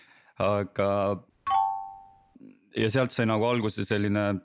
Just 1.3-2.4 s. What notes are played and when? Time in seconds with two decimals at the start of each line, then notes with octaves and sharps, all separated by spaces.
1.47 C#6
1.50 G5
1.54 A5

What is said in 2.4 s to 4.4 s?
ja sealt sai nagu alguse selline